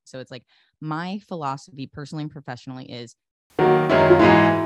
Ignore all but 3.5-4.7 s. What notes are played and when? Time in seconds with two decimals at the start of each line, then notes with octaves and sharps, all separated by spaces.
3.59 D#3 F#3 A#3 F#4
3.90 F#2 D#3 G#3 C#4 E4
4.10 F4
4.19 G#2 E3 G#3 E4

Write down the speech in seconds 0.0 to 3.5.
So it's like my philosophy, personally and professionally, is